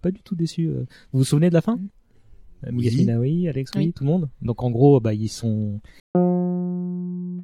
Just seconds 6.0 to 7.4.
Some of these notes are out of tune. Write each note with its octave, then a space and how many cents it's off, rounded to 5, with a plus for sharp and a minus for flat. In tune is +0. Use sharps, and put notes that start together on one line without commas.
F3 +40